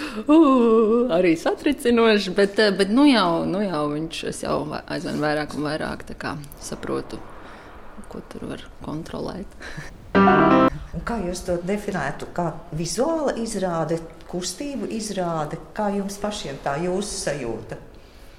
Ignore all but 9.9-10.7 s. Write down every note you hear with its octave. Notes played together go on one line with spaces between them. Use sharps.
G3 G4
D#3 F#4
E4
C4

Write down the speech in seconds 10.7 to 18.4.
kā jūs to definētu? Kā vizuāla izrāde, kustību izrāde, kā jums pašiem tā jūsu sajūta?